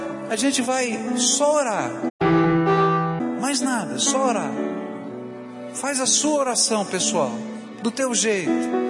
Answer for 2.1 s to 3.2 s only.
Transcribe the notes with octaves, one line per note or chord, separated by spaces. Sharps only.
E3 G4
E3
G4